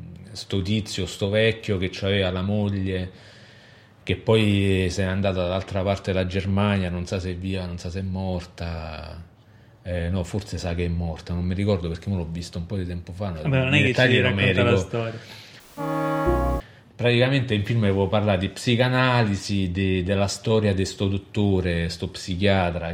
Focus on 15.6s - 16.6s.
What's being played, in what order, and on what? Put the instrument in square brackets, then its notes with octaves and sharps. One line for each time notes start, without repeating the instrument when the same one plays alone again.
[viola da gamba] D#3 [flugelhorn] C#4
[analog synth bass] B1 [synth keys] F4